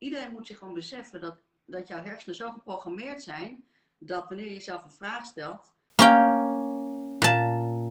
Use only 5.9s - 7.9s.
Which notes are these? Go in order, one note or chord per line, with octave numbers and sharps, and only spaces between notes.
A#3 C#4 G5
A#2 A5